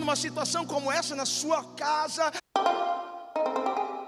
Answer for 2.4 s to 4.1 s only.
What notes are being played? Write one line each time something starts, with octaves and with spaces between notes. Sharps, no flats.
G4
F4
D#4
C4
C4
G4
G#4